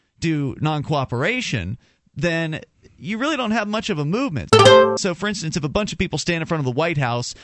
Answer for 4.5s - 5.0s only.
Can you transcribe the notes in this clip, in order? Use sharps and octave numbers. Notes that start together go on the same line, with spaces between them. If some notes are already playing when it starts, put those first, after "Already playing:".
A4
G4
C5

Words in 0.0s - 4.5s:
do non cooperation, then you really don't have much of a movement.